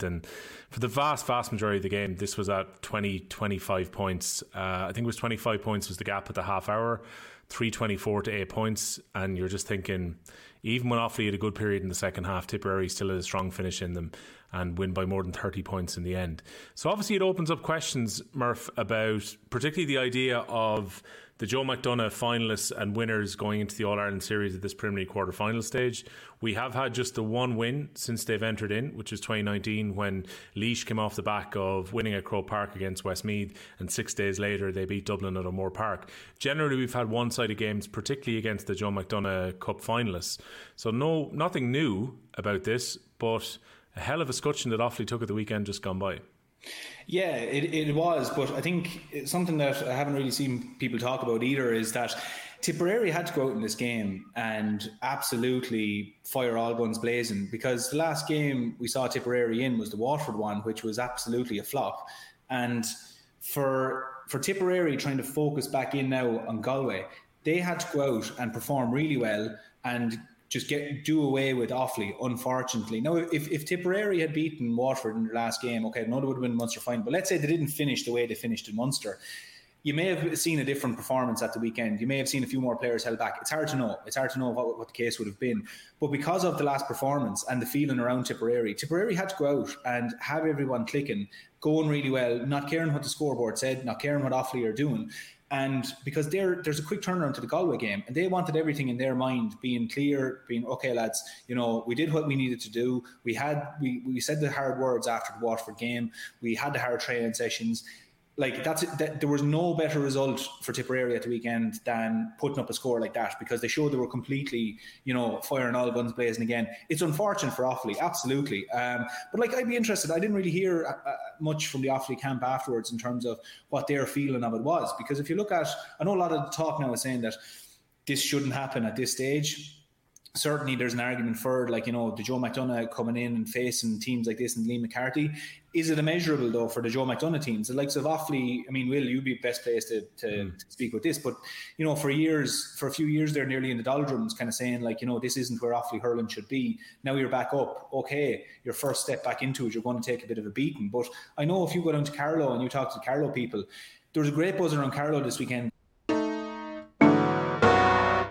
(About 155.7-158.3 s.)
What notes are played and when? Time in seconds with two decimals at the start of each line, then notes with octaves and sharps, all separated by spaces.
156.09 A3 D#4
157.01 G#2 D3 E3 F#3 A3 B3 D4 C#7
157.62 C2 G2 F#3 B3 F#4 A#4